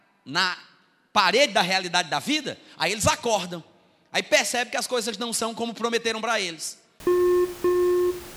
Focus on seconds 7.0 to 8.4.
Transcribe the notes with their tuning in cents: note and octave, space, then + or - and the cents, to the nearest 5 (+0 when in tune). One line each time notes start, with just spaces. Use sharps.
F4 +40
F4 +40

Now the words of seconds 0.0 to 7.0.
na parede da realidade da vida, aí eles acordam. Aí percebem que as coisas não são como prometeram para eles.